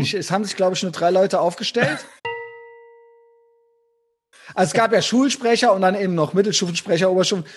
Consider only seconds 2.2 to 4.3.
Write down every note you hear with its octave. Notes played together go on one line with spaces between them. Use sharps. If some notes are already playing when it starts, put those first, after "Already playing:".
A#4 A#5 B6 F7